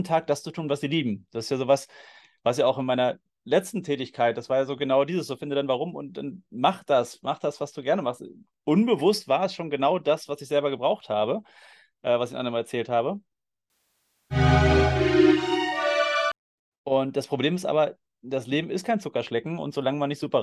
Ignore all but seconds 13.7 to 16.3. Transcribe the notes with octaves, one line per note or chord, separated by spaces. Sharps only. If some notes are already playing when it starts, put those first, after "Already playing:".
D#2 C3 G4 D#5 F#5 G#5
D#4 F4 F#4
F#5 A#5 A#6
D5 E5 D6 F#6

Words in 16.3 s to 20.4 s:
Und das Problem ist aber, das Leben ist kein Zuckerschlecken und solange man nicht super